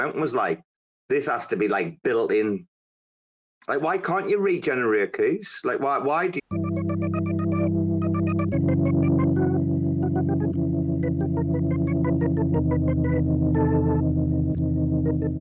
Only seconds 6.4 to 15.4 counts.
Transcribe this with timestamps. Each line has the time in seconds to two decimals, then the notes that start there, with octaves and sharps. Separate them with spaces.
6.51 G2 E3 D5
6.64 D5
6.76 C#5
6.89 D5
7.02 D5
7.14 D#5
7.26 D5
7.39 D#5
7.52 D5
8.02 D#5
8.14 D5
8.27 D#5
8.39 D5
8.52 F#2 C#3 E3 C#5
8.69 C5
8.85 C#5
9.03 D5
9.19 C5
9.36 F#4
10.03 F#4
10.15 F#4
10.29 G4
10.40 G#4
10.53 F2 C#3 E3
11.03 B4
11.21 G4
11.37 A#4
11.54 B4
11.71 C5
11.87 C#5
12.04 B4
12.21 A#4
12.37 A4
12.54 E2 C3 D#3 A#4
12.71 B4
12.88 C5
13.04 B4
13.55 A4
14.55 E2 C3 D#3
15.05 A#4
15.22 A4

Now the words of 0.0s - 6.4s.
out and was like, this has to be like built in. Like, why can't you regenerate keys? Like, why why do